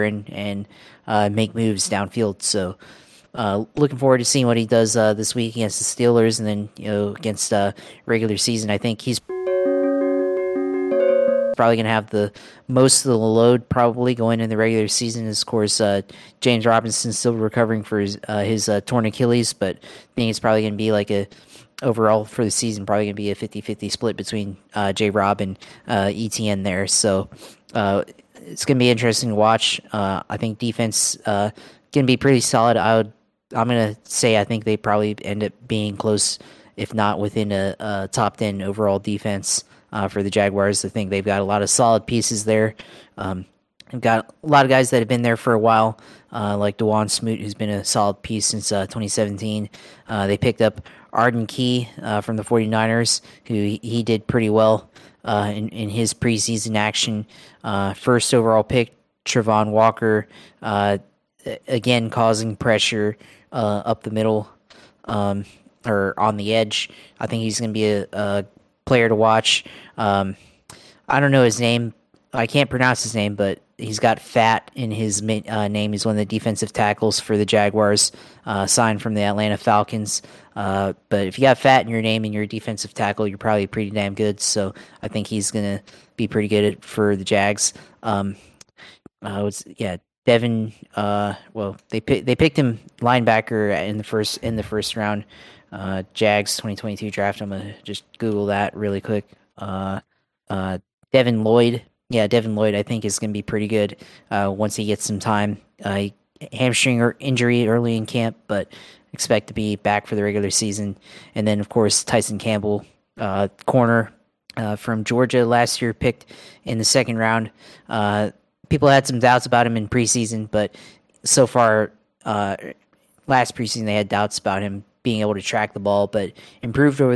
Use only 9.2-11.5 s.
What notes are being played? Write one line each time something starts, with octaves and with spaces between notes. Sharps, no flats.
F#4
F#4 C#5
C#4
C#4
F#4
F#4
F#4
C#4
F#4
A#3 C#5
C5
A#3 C#5
A#3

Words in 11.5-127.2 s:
probably going to have the most of the load probably going in the regular season. Of course, uh, James Robinson still recovering for his, uh, his torn Achilles, but I think it's probably going to be like a overall for the season probably going to be a 50-50 split between J. Rob and ETN there. So it's going to be interesting to watch. I think defense going to be pretty solid. I would I'm gonna say I think they probably end up being close, if not within a, a top ten overall defense uh, for the Jaguars. I think they've got a lot of solid pieces there. Um, they've got a lot of guys that have been there for a while, uh, like Dawuane Smoot, who's been a solid piece since uh, 2017. Uh, they picked up Arden Key uh, from the 49ers, who he, he did pretty well uh, in, in his preseason action. first overall pick, Travon Walker again causing pressure uh, up the middle um, or on the edge. I think he's going to be a, a, player to watch. Um, I don't know his name. I can't pronounce his name, but he's got fat in his uh, name. He's one of the defensive tackles for the Jaguars, uh, signed from the Atlanta Falcons. Uh, but if you got fat in your name and you're a defensive tackle, you're probably pretty damn good. So I think he's going to be pretty good for the Jags. Um, uh, yeah, Devin, uh, well, they they picked him linebacker in the first in the first round. Uh, Jags 2022 draft. I'm gonna just Google that really quick. Uh, uh, Devin Lloyd, yeah, Devin Lloyd. I think is gonna be pretty good uh, once he gets some time. Uh, hamstring injury early in camp, but expect to be back for the regular season. And then of course Tyson Campbell, uh, corner from Georgia last year, picked in the second round. People had some doubts about him in preseason, but so far, uh, last preseason they had doubts about him being able to track the ball, but improved over